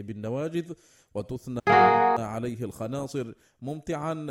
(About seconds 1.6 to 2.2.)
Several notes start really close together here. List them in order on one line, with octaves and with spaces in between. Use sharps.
G#4 A#3 F#4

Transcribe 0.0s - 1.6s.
بالنواجذ وتثنى